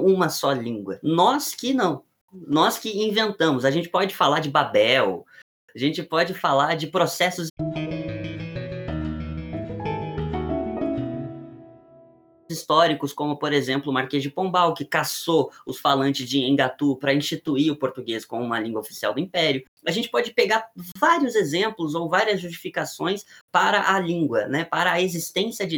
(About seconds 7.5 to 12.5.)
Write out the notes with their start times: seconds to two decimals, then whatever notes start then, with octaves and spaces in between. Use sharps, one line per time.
7.59 D#3 E4 E5
7.75 D#3 D#4 D#5
7.87 B4
7.91 E3 C#5
8.08 G#2
8.24 E3
8.39 E3
8.55 B2 C#5
8.71 B2
8.88 D#2 D#4 D#5
9.04 D#2
9.20 E3
9.37 E3
9.53 G#2 E4 E5
9.69 G#2 B4
9.80 G#5
9.85 D#3 A4 A5
10.01 D#3
10.17 D#2 G#4 G#5
10.33 D#2 F#4 F#5
10.49 C#4 E4 E5
10.66 A3
10.77 D#5
10.81 C#4 E4 E5
10.97 B2
11.13 C#3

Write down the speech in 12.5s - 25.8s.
históricos, como, por exemplo, o Marquês de Pombal, que caçou os falantes de Engatu para instituir o português como uma língua oficial do Império. A gente pode pegar vários exemplos ou várias justificações para a língua, né, para a existência de